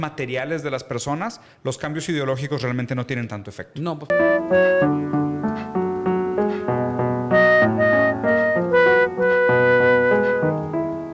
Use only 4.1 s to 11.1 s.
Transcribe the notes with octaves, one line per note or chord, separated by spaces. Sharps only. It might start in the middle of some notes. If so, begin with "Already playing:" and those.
Already playing: F3 D5
E4
F#3 C#5
D3
D3
A3
F#3
F#3
G#3
B2
B2
F#3 D#5
A2
D#5
C#4
A#3 D#5
F3
B4
F#4
F#3 B4
B2
B2
G#3
D#3
E4